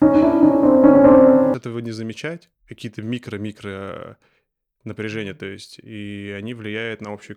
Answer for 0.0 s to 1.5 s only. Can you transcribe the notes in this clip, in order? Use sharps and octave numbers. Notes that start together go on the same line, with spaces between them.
C#4 D#4
D#4
D4 E4
C#4 D#4
C4 D4
C#4 D#4
C#4
C4 D4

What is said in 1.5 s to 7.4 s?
этого не замечать, какие-то микро-микро напряжения, то есть, и они влияют на общую